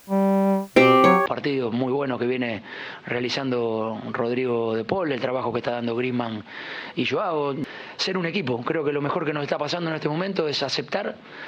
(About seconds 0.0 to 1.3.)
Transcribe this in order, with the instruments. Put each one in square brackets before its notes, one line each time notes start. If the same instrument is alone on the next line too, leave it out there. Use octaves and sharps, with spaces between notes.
[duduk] G3
[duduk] B2 [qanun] C4 G4
[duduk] F#3 [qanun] C#5